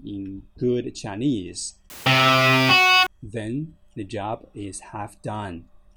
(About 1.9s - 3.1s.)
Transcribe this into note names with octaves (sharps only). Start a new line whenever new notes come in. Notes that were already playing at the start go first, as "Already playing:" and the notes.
C3
F#4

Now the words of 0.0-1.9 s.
in good Chinese,